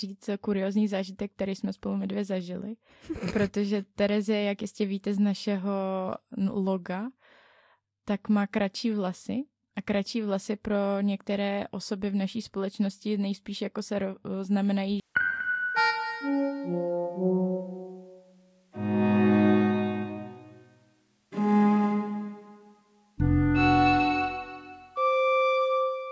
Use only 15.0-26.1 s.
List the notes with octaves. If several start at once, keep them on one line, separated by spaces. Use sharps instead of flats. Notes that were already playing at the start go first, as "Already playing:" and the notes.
F#6 G6
F#6
A#4 A5
C#4
F3
F#3
G#2 B2 D#4 F#4
G#3
F1 B3 D4
F#4 E6
C5 D6